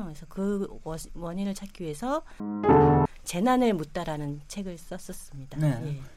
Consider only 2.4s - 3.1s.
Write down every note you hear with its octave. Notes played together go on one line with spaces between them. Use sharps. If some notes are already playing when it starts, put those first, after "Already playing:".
Already playing: G#2
G#4
E1 D2 D3 A4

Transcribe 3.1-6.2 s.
재난을 묻다라는 책을 썼었습니다. 네. 예.